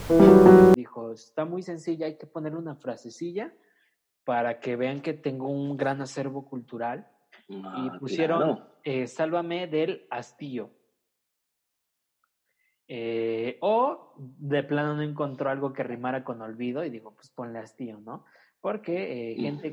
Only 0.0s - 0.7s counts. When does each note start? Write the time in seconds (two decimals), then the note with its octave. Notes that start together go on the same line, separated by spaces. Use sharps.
0.10 E3
0.20 G3
0.27 F#3
0.46 F#3